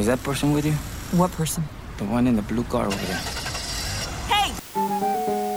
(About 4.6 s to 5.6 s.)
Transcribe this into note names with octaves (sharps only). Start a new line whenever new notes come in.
G3 A5
G3 G#5
G#3 G5
A3 F#5
G#3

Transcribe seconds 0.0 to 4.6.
that person with you? What person? The one in the blue car over there. Hey,